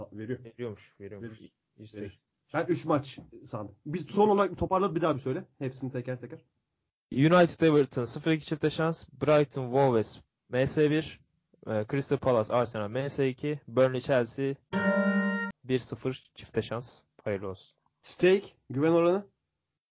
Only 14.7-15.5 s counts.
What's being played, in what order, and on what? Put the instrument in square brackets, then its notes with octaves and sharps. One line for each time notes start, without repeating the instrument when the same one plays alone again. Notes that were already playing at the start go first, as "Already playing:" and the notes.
[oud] G3 [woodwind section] G#3 [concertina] A#4 A#5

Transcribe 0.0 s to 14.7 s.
Veriyor. veriyormuş. Veriyormuş. Verir. 180. Ben 3 maç sandım. Bir son olarak toparladı bir daha bir söyle. Hepsini teker teker. United Everton 0-2 çifte şans. Brighton Wolves MS1 Ee, Crystal Palace, Arsenal, MS2, Burnley, Chelsea